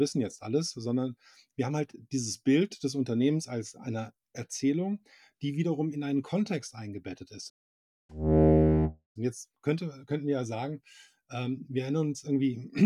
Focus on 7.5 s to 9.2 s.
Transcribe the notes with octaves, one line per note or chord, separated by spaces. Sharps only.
D#2